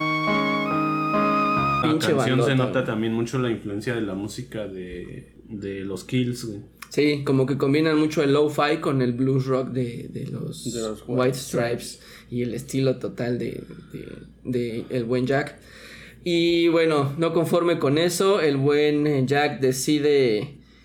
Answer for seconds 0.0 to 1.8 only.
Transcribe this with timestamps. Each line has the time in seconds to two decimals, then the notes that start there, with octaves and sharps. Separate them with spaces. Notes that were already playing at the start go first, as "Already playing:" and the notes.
Already playing: D#3 C#6
0.27 G#3 C#4
0.70 D#3 D#6
1.13 G#3 C#4
1.56 C#2